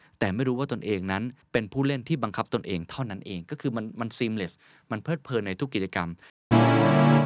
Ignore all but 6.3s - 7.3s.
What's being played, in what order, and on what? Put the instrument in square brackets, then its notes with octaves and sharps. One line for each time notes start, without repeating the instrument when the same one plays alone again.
[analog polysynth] A#2 D3 G3 A#3 C#4 E4